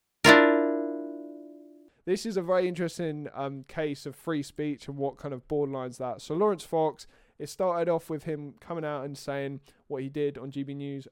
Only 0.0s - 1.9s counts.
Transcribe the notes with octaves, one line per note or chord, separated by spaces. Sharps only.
D4 E4 F4 A#4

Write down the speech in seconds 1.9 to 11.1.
this is a very interesting um, case of free speech and what kind of borderlines that. So, Laurence Fox, it started off with him coming out and saying what he did on GB News